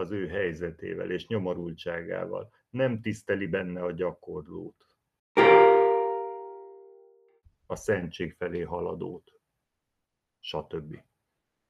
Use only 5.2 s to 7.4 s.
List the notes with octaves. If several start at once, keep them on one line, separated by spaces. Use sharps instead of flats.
F4 G4 A#4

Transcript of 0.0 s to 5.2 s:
az ő helyzetével és nyomorultságával, nem tiszteli benne a gyakorlót,